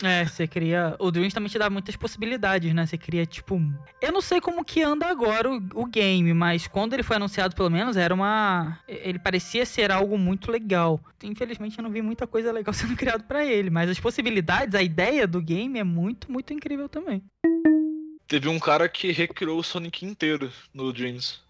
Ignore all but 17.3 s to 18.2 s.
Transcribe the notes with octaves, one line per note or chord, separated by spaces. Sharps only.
E4
D#4